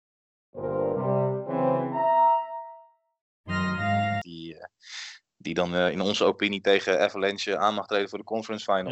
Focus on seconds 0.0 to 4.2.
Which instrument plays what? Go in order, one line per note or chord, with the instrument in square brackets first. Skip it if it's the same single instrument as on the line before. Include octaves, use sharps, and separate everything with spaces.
[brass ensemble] G1 G2 A#2 G3 A#4 C5
C3 G3
C#3 E3 F#3 C4
E5 A#5
[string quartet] F#2 D#3 C6 D#6 F6 A#6
G#2 F5 A#6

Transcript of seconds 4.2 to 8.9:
Die, uh, die dan uh, in onze opinie tegen Avalanche aan mag treden voor de conference final.